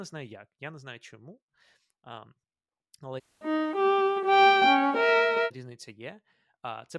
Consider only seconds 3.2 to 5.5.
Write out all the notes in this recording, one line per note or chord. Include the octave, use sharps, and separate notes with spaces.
D#4
G4
G4 G5
C#4
A#4 E5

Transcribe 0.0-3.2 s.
знаю як, я не знаю чому, але